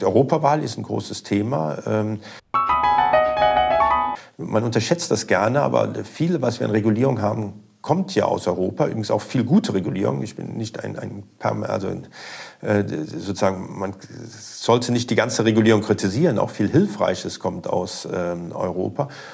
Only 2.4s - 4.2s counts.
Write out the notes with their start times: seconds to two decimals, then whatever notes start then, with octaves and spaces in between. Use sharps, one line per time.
2.54 C#6 E6
2.69 B5 D#6
2.83 G#5 B5
2.98 F#5 A5
3.13 D#5 F#5
3.37 G#5
3.41 D#5 F#5
3.51 G#5
3.56 D#5 F#5
3.70 E5 G#5
3.80 A5 C#6
3.90 B5 D#6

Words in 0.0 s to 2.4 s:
Europawahl ist ein großes Thema. Ähm,